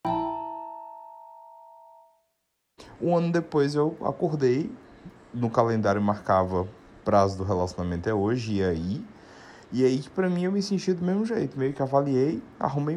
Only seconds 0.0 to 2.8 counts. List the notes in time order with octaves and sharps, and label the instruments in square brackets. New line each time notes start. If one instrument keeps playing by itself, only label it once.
[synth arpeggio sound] A#1 E4 G5 [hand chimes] E5 A5 A#5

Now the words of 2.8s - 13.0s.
Um ano depois eu acordei, no calendário marcava prazo do relacionamento é hoje, e aí? E aí que pra mim eu me senti do mesmo jeito, meio que avaliei, arrumei